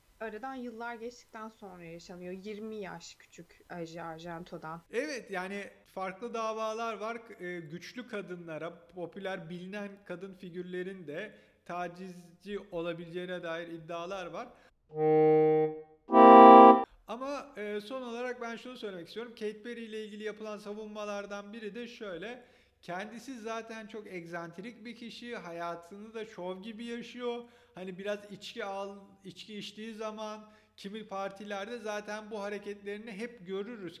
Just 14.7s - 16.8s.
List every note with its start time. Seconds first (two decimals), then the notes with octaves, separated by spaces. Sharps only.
14.92 D#3
16.11 A#3 C4 E4 G4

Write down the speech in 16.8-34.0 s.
Ama e, son olarak ben şunu söylemek istiyorum. Kate Perry ile ilgili yapılan savunmalardan biri de şöyle. Kendisi zaten çok egzantrik bir kişi. Hayatını da şov gibi yaşıyor. Hani biraz içki al, içki içtiği zaman kimi partilerde zaten bu hareketlerini hep görürüz.